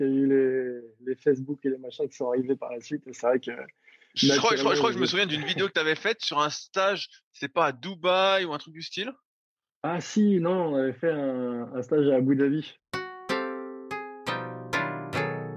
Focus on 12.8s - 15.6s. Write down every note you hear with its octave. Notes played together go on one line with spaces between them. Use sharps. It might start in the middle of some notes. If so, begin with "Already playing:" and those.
F#4
C4 G4 A4 F5
G#4
B2 F3 G3 D#4 G5
D#3 F#3 G3 D4 E4 F4
B2 D#3 F#3 G#4 A4